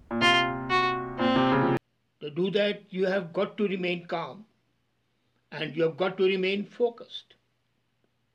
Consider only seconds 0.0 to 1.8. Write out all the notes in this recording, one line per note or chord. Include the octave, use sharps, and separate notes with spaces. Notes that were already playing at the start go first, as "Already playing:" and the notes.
A#2
C3 F4
F#4
A#2 C4
C3
C#3
F3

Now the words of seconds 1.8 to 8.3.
To do that, you have got to remain calm and you have got to remain focused.